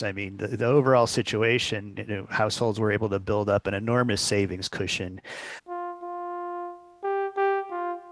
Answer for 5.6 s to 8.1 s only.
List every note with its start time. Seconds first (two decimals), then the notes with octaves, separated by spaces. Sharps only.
5.68 F4
6.02 F4
7.03 G4
7.37 G4
7.71 F4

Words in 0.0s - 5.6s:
I mean, the, the overall situation, you know, households were able to build up an enormous savings cushion